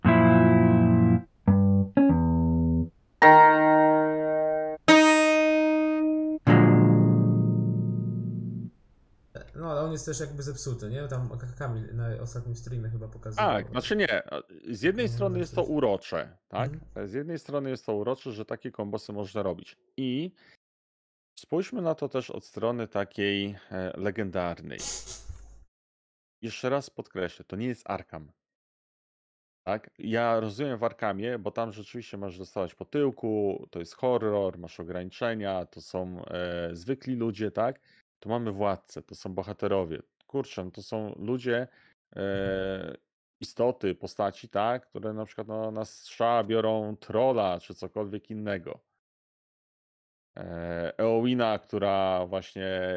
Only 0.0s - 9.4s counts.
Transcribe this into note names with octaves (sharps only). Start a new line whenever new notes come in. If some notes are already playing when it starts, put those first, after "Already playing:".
F#2 A#2 F3 E4
G2
C#4
E2
D#3 A#5
D#4
A#2 D3 F3 F#3 G#3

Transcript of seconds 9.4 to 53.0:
No ale on jest też jakby zepsuty, nie? Tam Kamil na ostatnim streamie chyba pokazywał. Tak, znaczy nie. Z jednej strony jest to urocze, tak? Mhm. Z jednej strony jest to urocze, że takie kombosy można robić. I spójrzmy na to też od strony takiej e, legendarnej. Jeszcze raz podkreślę, to nie jest Arkham. Tak? Ja rozumiem w Arkamie, bo tam rzeczywiście masz dostawać po tyłku, to jest horror, masz ograniczenia, to są e, zwykli ludzie, tak? Tu mamy władcę, to są bohaterowie. Kurczę, no to są ludzie, e, istoty, postaci, tak? Które na przykład no, na strzała biorą trolla czy cokolwiek innego. E, Eowina, która właśnie